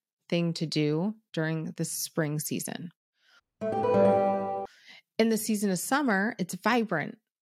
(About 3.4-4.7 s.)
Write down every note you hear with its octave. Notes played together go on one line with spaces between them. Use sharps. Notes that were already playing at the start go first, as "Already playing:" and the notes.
A3
G4
B4
G3
G4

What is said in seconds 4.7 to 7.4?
In the season of summer, it's vibrant,